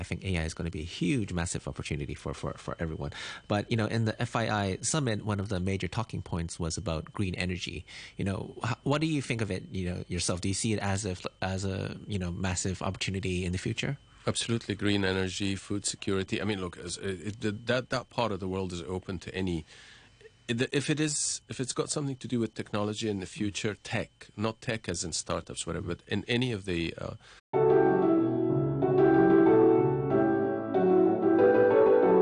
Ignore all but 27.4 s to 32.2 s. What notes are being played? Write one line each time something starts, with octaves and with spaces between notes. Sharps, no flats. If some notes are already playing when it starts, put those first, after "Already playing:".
C#2 F#4 A4
E4 G4
F#3 F#4
E4
B2
C#2
C#2 F#4
E4 G4
F#3 E4 G4
E4 G4
B2 F#4 A4
C#2
A2 E4 G4
C#4
F#3 F#4
E4
A2 F#4
E4 G4
A2 G4 B4
G4 B4
C#4 A4 C#5
G4 B4
F#3 F#4 A4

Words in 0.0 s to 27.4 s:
I think AI is going to be a huge, massive opportunity for, for, for everyone. But you know, in the FII summit, one of the major talking points was about green energy. You know, what do you think of it? You know, yourself, do you see it as a as a you know massive opportunity in the future? Absolutely, green energy, food security. I mean, look, it, it, that that part of the world is open to any. If it is, if it's got something to do with technology in the future, tech, not tech as in startups, whatever, but in any of the uh,